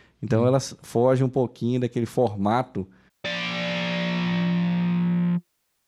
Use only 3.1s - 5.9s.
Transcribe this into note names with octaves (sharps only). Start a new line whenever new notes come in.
F3 D5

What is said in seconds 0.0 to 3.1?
Então hum. elas fogem um pouquinho daquele formato